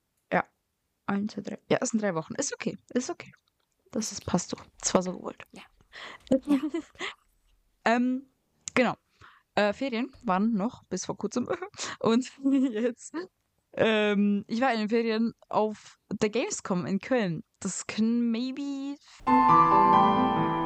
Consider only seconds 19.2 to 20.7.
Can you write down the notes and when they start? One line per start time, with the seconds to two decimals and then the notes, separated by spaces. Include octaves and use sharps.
19.27 B3 A5 C6
19.48 E3 B5 D6
19.71 G3 A5 C6
19.93 A2 G5 B5
20.15 B3
20.36 E3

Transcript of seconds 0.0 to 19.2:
ja. Eins, zwei, drei. Ja, es sind drei Wochen. Ist okay. Ist okay. Das ist, passt so. Das war so gewollt. Ja. ähm, genau. Äh, Ferien waren noch bis vor kurzem. Und jetzt. Ähm, ich war in den Ferien auf der Gamescom in Köln. Das können maybe ein